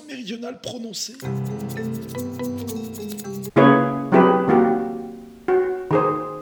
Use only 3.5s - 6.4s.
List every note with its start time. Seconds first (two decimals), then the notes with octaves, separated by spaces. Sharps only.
3.56 C#3 A#3 E4 G#4 B4 C#5
4.12 F#3 C4 E4 G4 G#4 B4
4.48 D#3 A#3 F#4 G4
5.48 F#4
5.91 D#3 G#4 C5